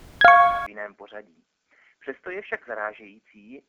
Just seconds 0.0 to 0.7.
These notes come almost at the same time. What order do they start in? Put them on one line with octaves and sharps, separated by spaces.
G#6 F5 C#6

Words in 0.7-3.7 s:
jiném pořadí. Přesto je však zarážející,